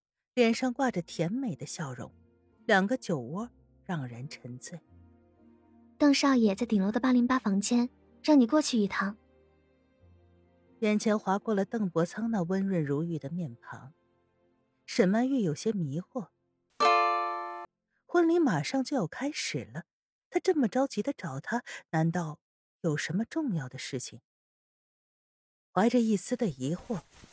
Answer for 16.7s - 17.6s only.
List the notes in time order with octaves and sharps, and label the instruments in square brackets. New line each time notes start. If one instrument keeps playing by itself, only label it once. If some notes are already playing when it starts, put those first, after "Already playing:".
[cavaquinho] F4 A4 D5